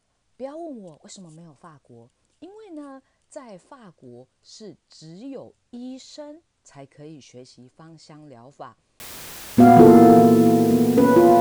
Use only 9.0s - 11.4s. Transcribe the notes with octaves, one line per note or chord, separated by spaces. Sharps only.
A#2 B3 F#4 F5
E3 A#3 B3 E4 F4 A4
E3
B3
C#4 B4
F4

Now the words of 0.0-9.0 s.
不要问我为什么没有法国，因为呢。在法国是只有医生才可以学习芳香疗法。